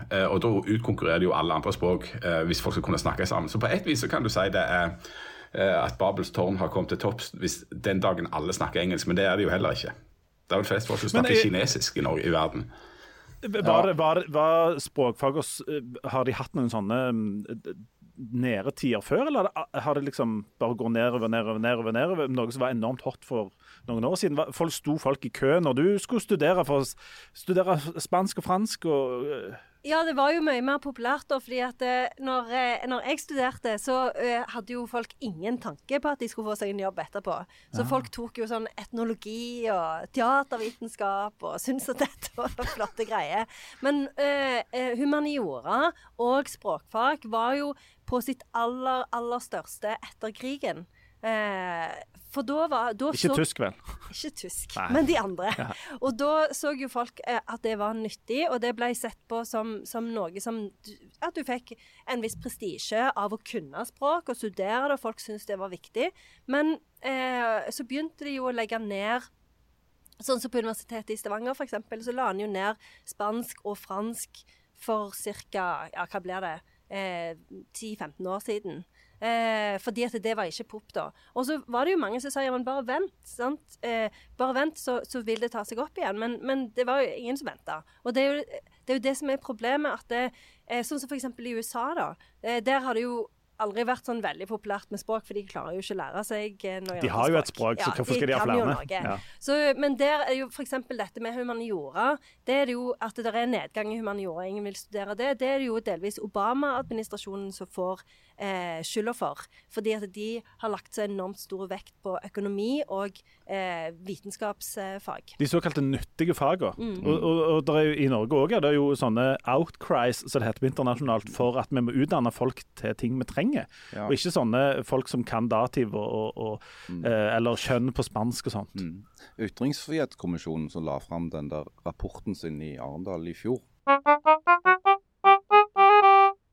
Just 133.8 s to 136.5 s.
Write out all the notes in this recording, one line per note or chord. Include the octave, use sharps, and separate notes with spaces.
C#4
D4
D#4
F4
F#4
G4
G4
G#4
G4
G#4
G4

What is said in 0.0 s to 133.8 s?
eh, og da utkonkurrerer det jo alle andre språk eh, hvis folk skal kunne snakke sammen. Så på et vis så kan du si det er eh, at Babels tårn har kommet til topps hvis den dagen alle snakker engelsk, men det er det jo heller ikke. Det er vel flest folk som snakker jeg- kinesisk i, Norge, i verden. Var, var, var språkfag Har de hatt noen sånne mm, nede tider før, eller har det- liksom bare gått nedover, nedover, nedover, nedover? Noe som var enormt hot for noen år siden. Folk sto folk i kø når du skulle studere for å studere spansk og fransk og øh, Ja, det var jo mye mer populært da, fordi at eh, når, eh, når jeg studerte, så uh, hadde jo folk ingen tanke på at de skulle få seg en jobb etterpå. Så folk tok jo sånn etnologi og teatervitenskap og syntes at dette var flotte greier. Men uh, eh, humaniora og språkfag var jo på sitt aller, aller største etter krigen. Eh, for da var da Ikke så- tysk, vel? ikke tysk, Nei. men de andre. Og da så jo folk eh, at det var nyttig, og det ble sett på som, som noe som At du fikk en viss prestisje av å kunne språk og studere det, og folk syntes det var viktig. Men eh, så begynte de jo å legge ned Sånn som på Universitetet i Stavanger, f.eks., så la han jo ned spansk og fransk for ca. Ja, hva blir det? Eh, 10-15 år siden. Eh, fordi at det var ikke pop da. Og så var det jo mange som sa ja, men bare vent. Eh, bare vent, så, så vil det ta seg opp igjen. Men, men det var jo ingen som venta. Og det er, jo, det er jo det som er problemet. at det, eh, Sånn som f.eks. i USA, da. Eh, der har det jo aldri vært sånn veldig populært med språk, for de klarer jo ikke å lære seg eh, noe De har jo et språk, så hvorfor skal de ha flere? Ja. Så, men der er jo f.eks. dette med humaniora. Det er det jo at det er nedgang i humaniora, ingen vil studere det. Det er det jo delvis Obama-administrasjonen som får eh, skylda for. Fordi at de har lagt så enormt stor vekt på økonomi og eh, vitenskapsfag. De såkalte nyttige fagene. Mm. Og, og, og der er jo, I Norge òg er det jo sånne outcries, som det heter internasjonalt, for at vi må utdanne folk til ting vi trenger. Ja. Og ikke sånne folk som kan dativ og, og, Mm. eh, eller kjønn på spansk og sånt. Ytringsfrihetskommisjonen som la fram den der rapporten sin i Arendal i fjor,